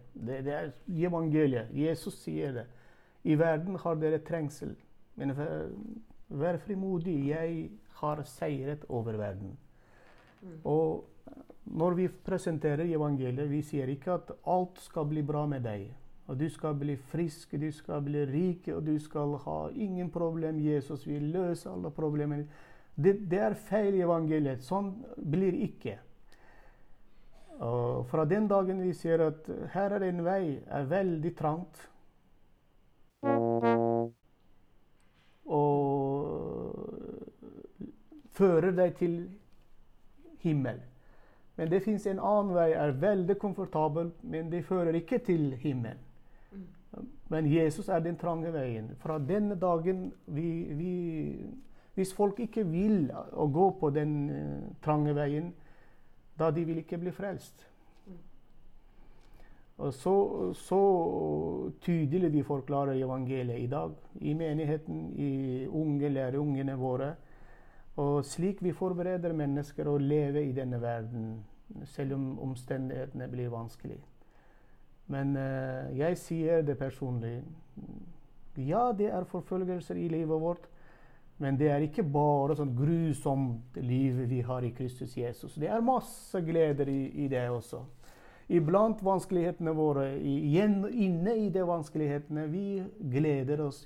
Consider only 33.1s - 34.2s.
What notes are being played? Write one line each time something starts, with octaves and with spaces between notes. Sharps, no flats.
A#2 C#4
A#2 A#3